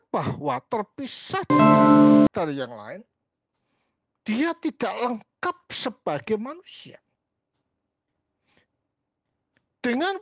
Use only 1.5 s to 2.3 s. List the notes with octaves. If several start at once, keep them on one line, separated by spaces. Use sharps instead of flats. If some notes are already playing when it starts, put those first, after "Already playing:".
Already playing: D3 C4 G4 C5
A3 E5
D4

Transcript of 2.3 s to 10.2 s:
dari yang lain, dia tidak lengkap sebagai manusia dengan